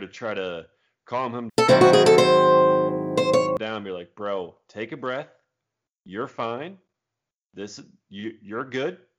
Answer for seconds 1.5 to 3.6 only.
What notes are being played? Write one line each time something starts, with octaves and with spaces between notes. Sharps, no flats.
A4
G#2 D#3 F#3 C4 E4 C5
F#4
G#4
A4
C5
C5
C#5